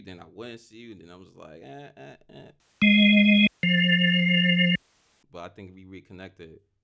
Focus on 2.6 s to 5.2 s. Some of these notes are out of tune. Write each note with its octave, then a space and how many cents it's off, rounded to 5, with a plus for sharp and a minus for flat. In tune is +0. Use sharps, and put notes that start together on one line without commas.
G#3 -5
F3 +20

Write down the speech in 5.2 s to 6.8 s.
But I think we reconnected,